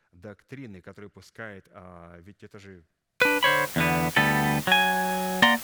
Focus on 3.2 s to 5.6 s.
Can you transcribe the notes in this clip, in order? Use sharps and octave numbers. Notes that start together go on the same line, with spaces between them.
D4 B4
D3 C5 C#5 B5
E2 D3 B3
D2 G3 B3 A4
F#3 G#5
A#3 D5 F#5 A#5 C6